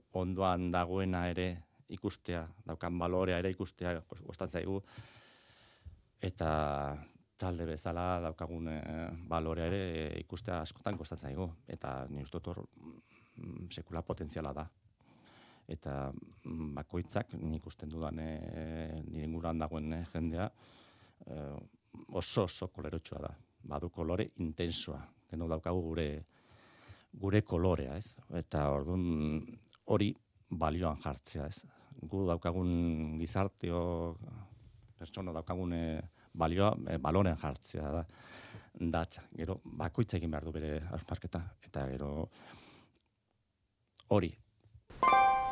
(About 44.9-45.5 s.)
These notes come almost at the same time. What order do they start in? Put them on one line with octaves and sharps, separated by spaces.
C6 D6 G5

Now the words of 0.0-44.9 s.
ondoan dagoena ere ikustea, daukan balorea ere ikustea kostatzen zaigu, eta talde bezala daukagun e, balorea ere e, ikustea askotan kostatzen zaigu, eta ni uste dut mm, sekula potentziala da. Eta mm, bakoitzak nik ikusten dudan e, nire dagoen e, jendea, e, oso oso kolerotxua da. Badu kolore intensoa. Denok daukagu gure gure kolorea, ez? Eta orduan hori balioan jartzea, ez? Gu daukagun gizarteo pertsona daukagun balioa e, balonen jartzea da datza. Gero, bakoitza egin behar du bere ausmarketa. Eta gero, hori,